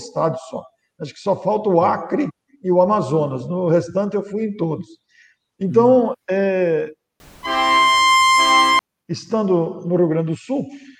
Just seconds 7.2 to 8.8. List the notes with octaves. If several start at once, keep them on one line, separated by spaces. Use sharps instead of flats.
C4 E4 G4 C6
C4 E4 G4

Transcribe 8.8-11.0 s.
estando no Rio Grande do Sul,